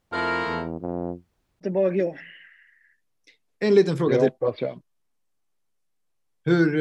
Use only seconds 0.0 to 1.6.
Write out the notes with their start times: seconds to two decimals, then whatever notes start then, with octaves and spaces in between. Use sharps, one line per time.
0.12 F2 F3 A3 E4 A#4
0.47 E2
0.81 F2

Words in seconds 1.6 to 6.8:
det bara går. En liten fråga till. Hur,